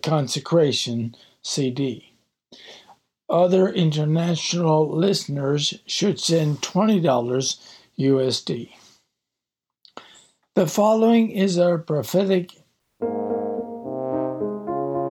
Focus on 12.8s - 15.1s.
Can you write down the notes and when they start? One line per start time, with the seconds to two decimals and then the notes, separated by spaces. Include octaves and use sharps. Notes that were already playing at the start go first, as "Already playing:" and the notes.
13.02 G#2 A#3
13.30 A#3
13.58 A#3
13.85 C3 D#4
14.12 D#4
14.40 G#3
14.67 C#3 F4
14.95 F4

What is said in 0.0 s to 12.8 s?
Consecration CD. Other international listeners should send $20 USD. The following is our prophetic